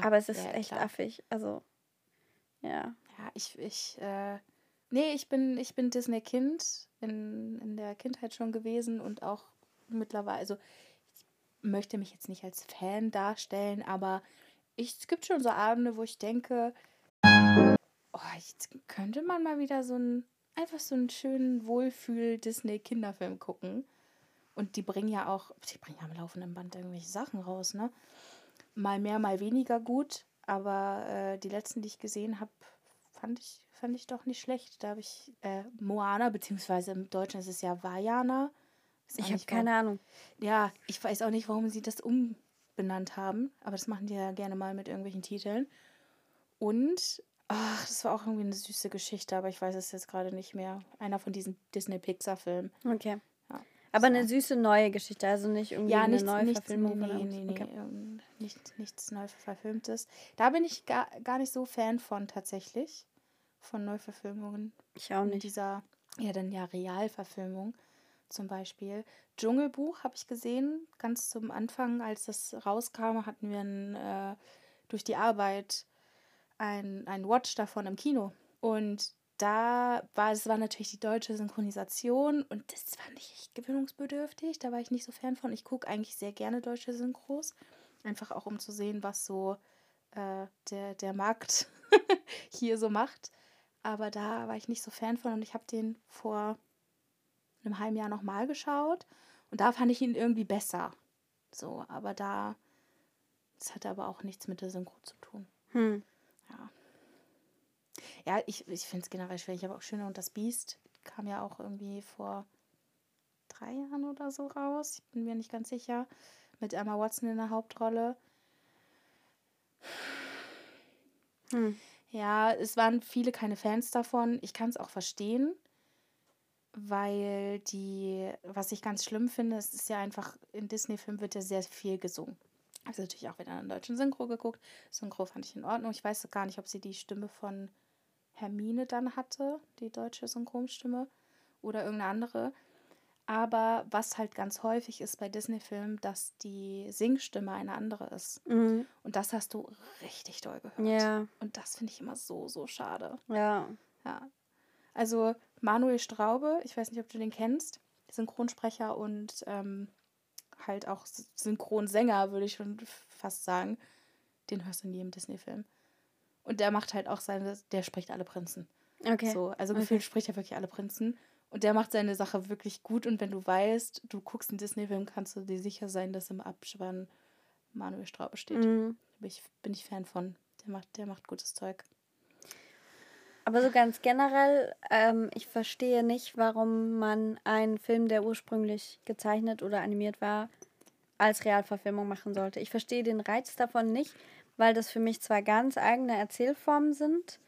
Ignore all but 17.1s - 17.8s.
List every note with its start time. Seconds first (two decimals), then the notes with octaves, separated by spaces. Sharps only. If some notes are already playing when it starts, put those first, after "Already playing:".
17.24 G#2 G#5
17.56 F#3 A3 C4 D#4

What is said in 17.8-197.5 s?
oh, jetzt könnte man mal wieder so einen, einfach so einen schönen Wohlfühl-Disney-Kinderfilm gucken. Und die bringen ja auch, die bringen ja am laufenden Band irgendwelche Sachen raus, ne? Mal mehr, mal weniger gut, aber äh, die letzten, die ich gesehen habe, fand ich, fand ich doch nicht schlecht. Da habe ich äh, Moana, beziehungsweise im Deutschen ist es ja Vajana. Ich habe warum- keine Ahnung. Ja, ich weiß auch nicht, warum sie das umbenannt haben, aber das machen die ja gerne mal mit irgendwelchen Titeln. Und, ach, das war auch irgendwie eine süße Geschichte, aber ich weiß es jetzt gerade nicht mehr. Einer von diesen Disney-Pixar-Filmen. Okay. Ja, Aber eine süße neue Geschichte, also nicht irgendwie ja, eine nichts, neue nichts, nee, Verfilmung nee, nee, nee, Okay. ähm, nicht, nichts neu verfilmtes. Da bin ich gar, gar nicht so Fan von tatsächlich, von Neuverfilmungen. Ich auch In nicht. dieser, ja, dann ja Realverfilmung zum Beispiel. Dschungelbuch habe ich gesehen, ganz zum Anfang, als das rauskam, hatten wir ein, äh, durch die Arbeit ein, ein Watch davon im Kino. Und da war es war natürlich die deutsche Synchronisation und das fand ich echt gewöhnungsbedürftig. Da war ich nicht so Fan von. Ich gucke eigentlich sehr gerne deutsche Synchros. Einfach auch um zu sehen, was so äh, der, der Markt hier so macht. Aber da war ich nicht so Fan von und ich habe den vor einem halben Jahr nochmal geschaut und da fand ich ihn irgendwie besser. So, aber da, das hatte aber auch nichts mit der Synchro zu tun. Hm. Ja. Ja, ich, ich finde es generell schwer. Ich habe auch Schöne und das Biest. Kam ja auch irgendwie vor drei Jahren oder so raus. Ich bin mir nicht ganz sicher. Mit Emma Watson in der Hauptrolle. Hm. Ja, es waren viele keine Fans davon. Ich kann es auch verstehen, weil die, was ich ganz schlimm finde, es ist ja einfach, in Disney-Filmen wird ja sehr viel gesungen. Also natürlich auch wieder in der deutschen Synchro geguckt. Synchro fand ich in Ordnung. Ich weiß gar nicht, ob sie die Stimme von Hermine dann hatte, die deutsche Synchronstimme, oder irgendeine andere. Aber was halt ganz häufig ist bei Disney-Filmen, dass die Singstimme eine andere ist. Mhm. Und das hast du richtig doll gehört. Ja, Und das finde ich immer so, so schade. ja. Ja. Also Manuel Straube, ich weiß nicht, ob du den kennst, Synchronsprecher und ähm, halt auch Synchronsänger, würde ich schon fast sagen. Den hörst du in jedem Disney-Film. Und der macht halt auch seine, der spricht alle Prinzen. Okay. So, also Okay. gefühlt spricht er wirklich alle Prinzen. Und der macht seine Sache wirklich gut. Und wenn du weißt, du guckst einen Disney-Film, kannst du dir sicher sein, dass im Abspann Manuel Straube steht. Mhm. Bin, ich, bin ich Fan von. Der macht, der macht gutes Zeug. Aber so ganz generell, ähm, ich verstehe nicht, warum man einen Film, der ursprünglich gezeichnet oder animiert war, als Realverfilmung machen sollte. Ich verstehe den Reiz davon nicht, weil das für mich zwei ganz eigene Erzählformen sind.